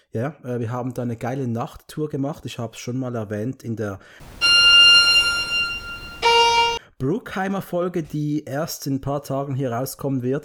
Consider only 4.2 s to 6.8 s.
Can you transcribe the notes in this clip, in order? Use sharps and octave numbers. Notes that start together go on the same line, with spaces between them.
F6
A#4